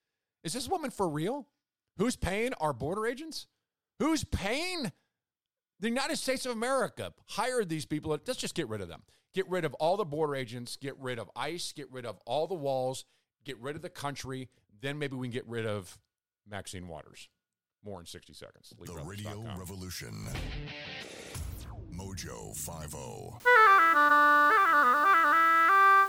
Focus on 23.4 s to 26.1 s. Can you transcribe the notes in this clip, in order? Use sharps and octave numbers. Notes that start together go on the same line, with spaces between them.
B4
A4
G4
E4
D4
D4
A4
G4
E4
D4
B3
D4
G4
E4
D4
E4
G4